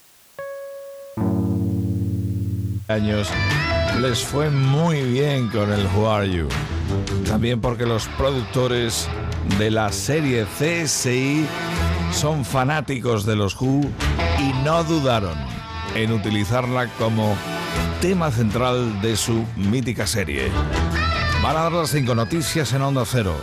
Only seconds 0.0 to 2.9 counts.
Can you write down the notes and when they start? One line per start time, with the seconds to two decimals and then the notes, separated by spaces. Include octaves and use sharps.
0.39 C#5
1.17 F#2 A2